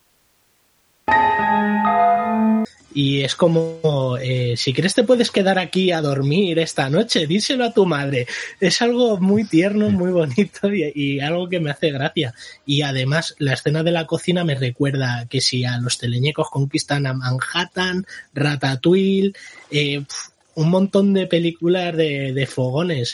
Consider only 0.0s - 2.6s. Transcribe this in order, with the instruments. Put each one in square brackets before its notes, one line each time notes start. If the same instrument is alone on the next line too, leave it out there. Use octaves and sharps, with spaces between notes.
[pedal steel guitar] G#4 [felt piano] A5 A#6
[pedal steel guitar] G#3 G#5
B4 F5 D#6
A3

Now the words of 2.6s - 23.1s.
Y es como, eh, si quieres te puedes quedar aquí a dormir esta noche, díselo a tu madre. Es algo muy tierno, muy bonito y, algo que me hace gracia. Y además la escena de la cocina me recuerda que si a los teleñecos conquistan a Manhattan, Ratatouille, eh, un montón de películas de, de fogones.